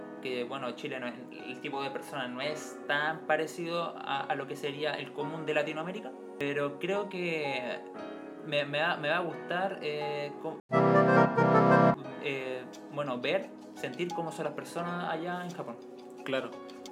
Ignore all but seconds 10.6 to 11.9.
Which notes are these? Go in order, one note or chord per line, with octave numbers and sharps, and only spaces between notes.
C3 E3 G3 A#3 E5
D5
C5
A#4
C3 E3 G3 A#3 A#4
A4
C5